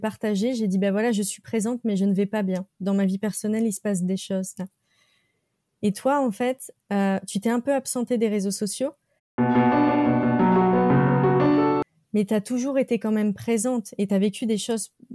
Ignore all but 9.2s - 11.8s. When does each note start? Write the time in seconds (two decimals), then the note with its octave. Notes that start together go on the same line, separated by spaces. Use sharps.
9.38 B2
9.55 B2
9.72 D4
9.88 D4
10.06 B2
10.23 B2
10.39 F#3
10.56 F#4
10.73 B3
10.90 C#3
11.07 B3
11.23 F#4
11.40 D4
11.58 A4